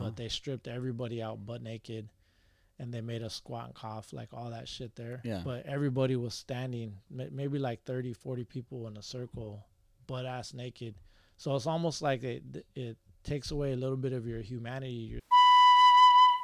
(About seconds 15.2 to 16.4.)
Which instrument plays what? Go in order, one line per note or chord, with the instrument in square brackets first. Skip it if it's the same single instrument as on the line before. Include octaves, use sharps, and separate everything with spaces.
[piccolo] B5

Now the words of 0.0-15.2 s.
but they stripped everybody out butt naked, and they made us squat and cough like all that shit there Yeah. but everybody was standing maybe like 30 40 people in a circle butt ass naked so it's almost like it it takes away a little bit of your humanity you're